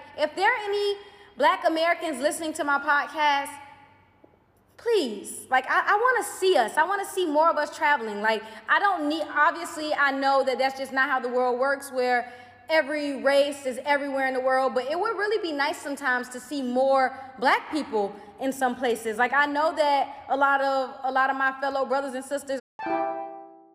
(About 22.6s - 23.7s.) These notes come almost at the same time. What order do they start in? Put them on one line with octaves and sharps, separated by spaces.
A5 G5 E4 G4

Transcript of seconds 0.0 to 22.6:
if there are any black Americans listening to my podcast, please, like, I, I want to see us. I want to see more of us traveling. Like, I don't need, obviously, I know that that's just not how the world works, where every race is everywhere in the world, but it would really be nice sometimes to see more black people in some places. Like I know that a lot of a lot of my fellow brothers and sisters